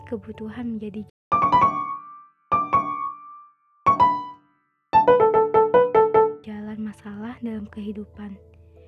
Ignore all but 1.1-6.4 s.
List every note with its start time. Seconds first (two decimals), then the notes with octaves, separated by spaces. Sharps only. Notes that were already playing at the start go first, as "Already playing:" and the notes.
1.32 D6
1.42 C#6
1.52 B5
1.61 C#6
2.52 D6
2.73 C#6
3.86 C#6
4.00 B5
4.93 A5
5.08 B4
5.20 A4
5.34 A4
5.54 A4
5.74 B4
5.95 A4
6.14 A4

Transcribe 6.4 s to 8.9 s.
jalan masalah dalam kehidupan